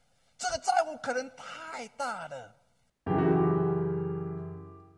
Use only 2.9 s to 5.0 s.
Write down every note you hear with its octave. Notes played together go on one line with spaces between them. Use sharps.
F#2 C#3 E3 G4
F#4
G4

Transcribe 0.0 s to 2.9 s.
这个债务可能太大了，